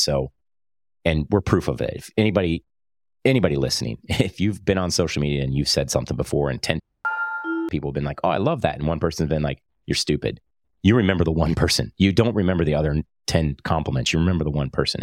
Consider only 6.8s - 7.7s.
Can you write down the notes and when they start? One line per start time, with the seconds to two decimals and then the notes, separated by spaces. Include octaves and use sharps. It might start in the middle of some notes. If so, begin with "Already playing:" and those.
7.05 A5 F6
7.44 E4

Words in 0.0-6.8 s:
So, and we're proof of it. If anybody, anybody listening, if you've been on social media and you've said something before and 10